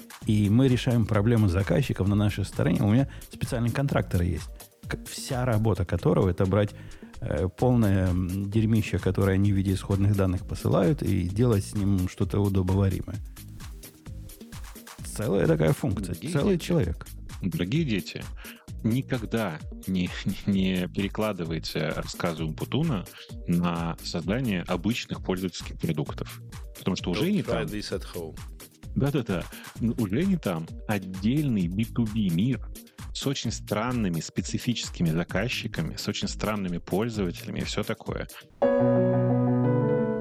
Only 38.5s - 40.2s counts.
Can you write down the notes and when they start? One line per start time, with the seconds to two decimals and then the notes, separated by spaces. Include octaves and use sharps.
38.62 B3 C#5
38.80 B2
38.96 F#3
39.13 B2
39.30 B3
39.47 B2
39.64 D3 B4
39.81 A3
39.89 B4
39.98 A3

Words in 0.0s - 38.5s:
и мы решаем проблемы заказчиков на нашей стороне. У меня специальный контрактор есть, вся работа которого это брать полное дерьмище, которое они в виде исходных данных посылают, и делать с ним что-то удобоваримое. Целая такая функция, Дорогие целый дети, человек. Дорогие дети, никогда не, не перекладывайте рассказы Умпутуна на создание обычных пользовательских продуктов. Потому что уже не там... Да-да-да. Уже не там отдельный B2B мир, с очень странными специфическими заказчиками, с очень странными пользователями и все такое.